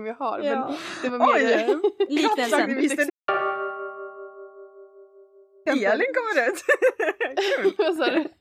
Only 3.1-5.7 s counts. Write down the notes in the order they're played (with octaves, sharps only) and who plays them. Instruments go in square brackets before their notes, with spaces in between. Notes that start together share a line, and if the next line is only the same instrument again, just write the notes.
[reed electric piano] G4 D5 D#5 C#6 F6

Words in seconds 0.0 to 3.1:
vi har. Ja. Men det var mer... Kroppsaktivisten.